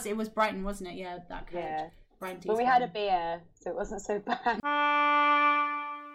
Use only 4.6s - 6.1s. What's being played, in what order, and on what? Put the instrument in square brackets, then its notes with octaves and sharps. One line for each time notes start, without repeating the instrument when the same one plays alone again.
[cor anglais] D4